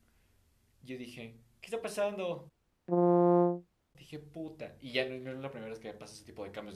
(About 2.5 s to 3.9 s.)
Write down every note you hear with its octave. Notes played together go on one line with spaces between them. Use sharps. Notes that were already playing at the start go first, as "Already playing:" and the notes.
F3